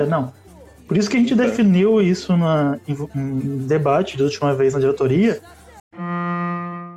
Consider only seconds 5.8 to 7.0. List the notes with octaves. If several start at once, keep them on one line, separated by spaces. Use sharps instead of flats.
F3